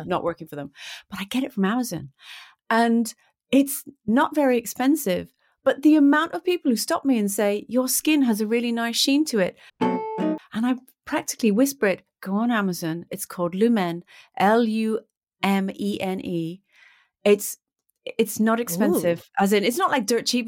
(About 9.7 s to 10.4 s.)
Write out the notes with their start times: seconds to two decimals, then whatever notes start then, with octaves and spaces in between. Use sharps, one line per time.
9.81 B2 F#3 A3 C4 A4
10.18 F#3 A3 D#4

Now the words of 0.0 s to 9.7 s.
not working for them, but I get it from Amazon, and it's not very expensive. But the amount of people who stop me and say, Your skin has a really nice sheen to it.